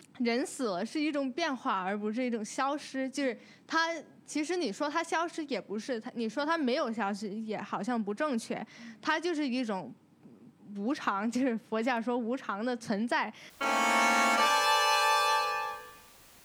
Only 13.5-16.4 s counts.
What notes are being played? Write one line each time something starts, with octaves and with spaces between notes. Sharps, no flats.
A3 A#3 C4 C#4 D#4 E4
A4 B4 C5 D5 G#5 A5